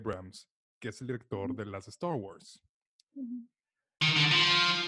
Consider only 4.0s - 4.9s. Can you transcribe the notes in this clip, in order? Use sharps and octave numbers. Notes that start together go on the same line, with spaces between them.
D#3
D3
F3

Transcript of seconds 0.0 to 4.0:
Abrams, que es el director de las Star Wars.